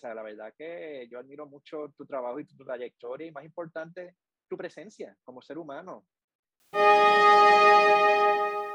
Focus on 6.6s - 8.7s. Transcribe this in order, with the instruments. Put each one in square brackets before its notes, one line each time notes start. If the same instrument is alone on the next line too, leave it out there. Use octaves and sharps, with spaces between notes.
[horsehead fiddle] G#4 D#5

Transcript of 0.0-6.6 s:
O sea, la verdad que yo admiro mucho tu trabajo y tu trayectoria y más importante, tu presencia como ser humano.